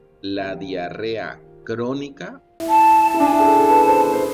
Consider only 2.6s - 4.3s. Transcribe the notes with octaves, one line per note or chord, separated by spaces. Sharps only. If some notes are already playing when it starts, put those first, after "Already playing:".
Already playing: E4
A5
E4
D4 A5
G#5
E4 A5
G#4
A4
A4
B4
C5
C5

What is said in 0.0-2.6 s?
la diarrea crónica